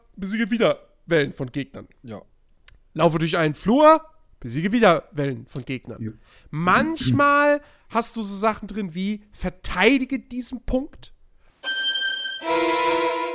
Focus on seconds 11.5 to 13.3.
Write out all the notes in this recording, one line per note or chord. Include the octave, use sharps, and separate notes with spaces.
G6
E4 F4 A#4 B4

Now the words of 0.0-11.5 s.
Besiege wieder Wellen von Gegnern. Ja. Laufe durch einen Flur. Besiege wieder Wellen von Gegnern. Ja. Manchmal hast du so Sachen drin wie verteidige diesen Punkt.